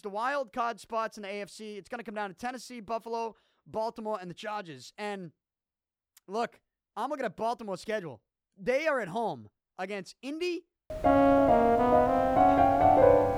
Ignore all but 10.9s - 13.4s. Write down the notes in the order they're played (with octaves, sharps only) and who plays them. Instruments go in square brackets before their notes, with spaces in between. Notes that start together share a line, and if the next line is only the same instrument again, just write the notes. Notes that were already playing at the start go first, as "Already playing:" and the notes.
Already playing: [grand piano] D#5
[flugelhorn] C#4 [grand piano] D#5 F5
[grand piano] E5
[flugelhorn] A#3 [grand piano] D#5 F5
[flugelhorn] B3
[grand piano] D#5 F5
[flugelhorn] C4
[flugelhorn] C#4 [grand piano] E5 F#5
[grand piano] F5 G5
[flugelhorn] D4 [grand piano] E5 F#5
[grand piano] C5
B4 C#5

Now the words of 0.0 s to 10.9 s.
the wild card spots in the AFC. It's going to come down to Tennessee, Buffalo, Baltimore, and the Chargers. And look, I'm looking at Baltimore's schedule. They are at home against Indy